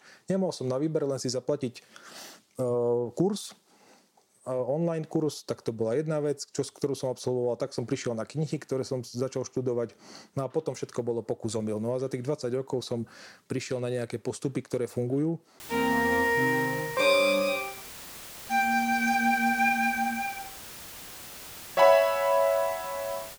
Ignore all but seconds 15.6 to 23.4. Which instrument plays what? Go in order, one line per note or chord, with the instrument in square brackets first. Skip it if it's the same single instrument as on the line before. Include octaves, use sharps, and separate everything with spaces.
[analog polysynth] E2 A#3 C4 [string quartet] A#4
[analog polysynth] C3 D#3 C4
[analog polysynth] G3 D4 [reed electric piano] C5 C#5 [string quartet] D6 D#6
[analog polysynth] G4
[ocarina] A#3 [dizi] G5
[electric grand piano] C#5 E5 F#5 G#5 B5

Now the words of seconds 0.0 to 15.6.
nemohol som na výber len si zaplatiť uh, kurz, online kurz, tak to bola jedna vec, čo, ktorú som absolvoval, tak som prišiel na knihy, ktoré som začal študovať, no a potom všetko bolo pokus omyl. No a za tých 20 rokov som prišiel na nejaké postupy, ktoré fungujú,